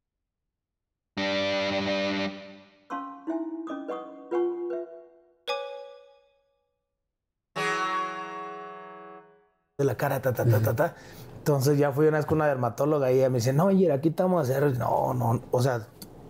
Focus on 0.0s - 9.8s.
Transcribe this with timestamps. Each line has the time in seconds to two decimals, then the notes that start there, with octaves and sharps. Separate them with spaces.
1.17 G3 D4
2.90 C#4 F5 A5 C6 C#6 E6
3.27 D#4 E4 E5 G#5
3.67 C#4 D#5 D6 D#6
3.88 B4 D#5 F#5 C#6 D#6
4.31 F4 B4 F#5 G#5 C#6
4.70 B4 E5
5.48 B4 C#5 G#5 D6
7.56 E3 F#3 G#4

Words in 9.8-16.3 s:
de la cara, ta, ta, ta, ta, ta. Entonces ya fui una vez con una dermatóloga y ella me dice, no, oye, aquí estamos a hacer, no, no, o sea,